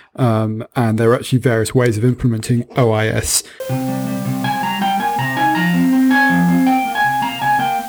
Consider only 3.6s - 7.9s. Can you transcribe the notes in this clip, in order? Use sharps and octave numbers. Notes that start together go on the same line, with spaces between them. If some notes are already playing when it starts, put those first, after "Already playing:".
Already playing: C5
C3
G3
G3
C3
C3 G#5
G3 A#5
G3 G5
A#3 G#5
C3 A#5
D#4 G#5
F3 A#5
C4
C4
C4 G#5
F3
C4
A#3 G5
A#3
G#5
C3
A#3 A#5
C3 G#5
A#3 G5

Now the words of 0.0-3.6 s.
Um, and there are actually various ways of implementing OIS,